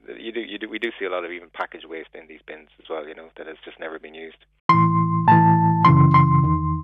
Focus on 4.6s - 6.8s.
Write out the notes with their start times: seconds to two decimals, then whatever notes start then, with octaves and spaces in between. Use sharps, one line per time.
4.69 A2 E3 C6
5.28 A2 E3 A5
5.85 F#2 C#3 E3 C6
6.14 C6
6.43 E2 D#3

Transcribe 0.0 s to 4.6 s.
you do you do we do see a lot of even package waste in these bins as well, you know, that has just never been used.